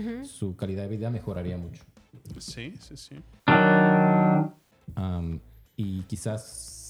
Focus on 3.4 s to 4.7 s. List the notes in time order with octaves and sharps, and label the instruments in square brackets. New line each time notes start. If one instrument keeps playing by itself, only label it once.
[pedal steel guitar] D#3 F#3 D4